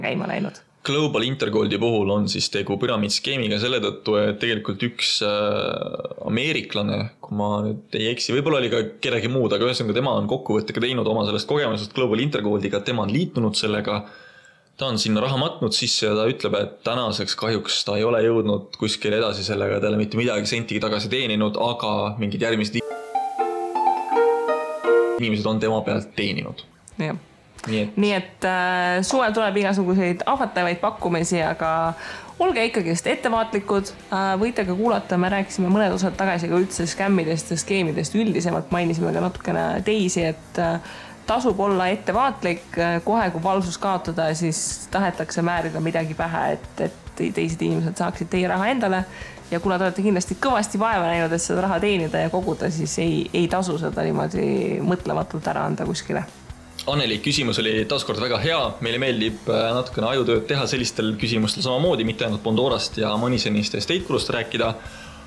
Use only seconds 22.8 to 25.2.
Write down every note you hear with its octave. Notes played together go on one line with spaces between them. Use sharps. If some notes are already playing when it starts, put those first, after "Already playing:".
Already playing: D4 A4
F5
G5
F4 A4 G5
A5
G5
A5
D#4 A#4 G5
D#5
F4 A#4 D#5